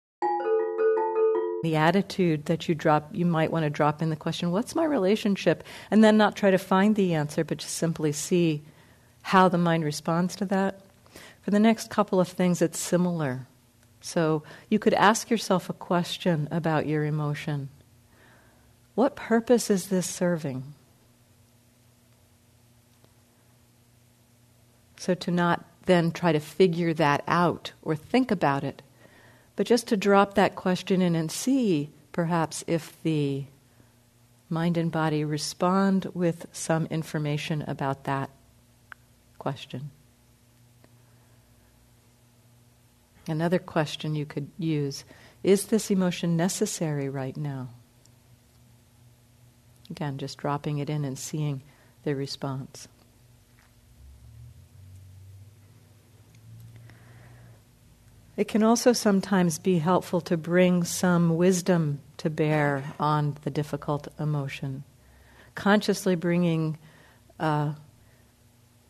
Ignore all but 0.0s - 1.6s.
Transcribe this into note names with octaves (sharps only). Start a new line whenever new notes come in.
F4 G#5
A4 C5
F4
A4 C5
F4 A5
A4 C5
F4